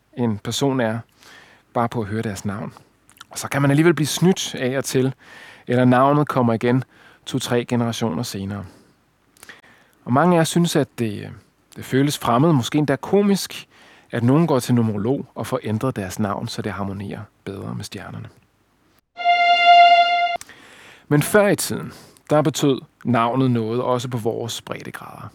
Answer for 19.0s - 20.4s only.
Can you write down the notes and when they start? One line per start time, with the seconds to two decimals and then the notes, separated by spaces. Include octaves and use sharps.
19.21 F5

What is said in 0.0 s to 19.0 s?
en person er, bare på at høre deres navn. Og så kan man alligevel blive snydt af og til, eller navnet kommer igen to-tre generationer senere. Og mange af jer synes, at det, øh, det føles fremmed, måske endda komisk, at nogen går til numerolog og får ændret deres navn, så det harmonerer bedre med stjernerne.